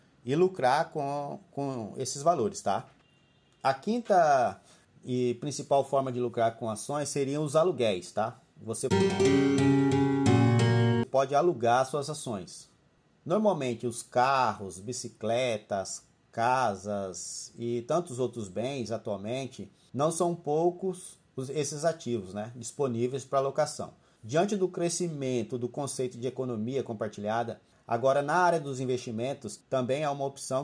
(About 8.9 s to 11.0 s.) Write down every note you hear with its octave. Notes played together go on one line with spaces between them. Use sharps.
G3 A#4
G4
F#4
G4
C#3
C#3
C#3
A#2 F#4
A#3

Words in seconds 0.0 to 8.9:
e lucrar com, com esses valores, tá? A quinta e principal forma de lucrar com ações seriam os aluguéis, tá? Você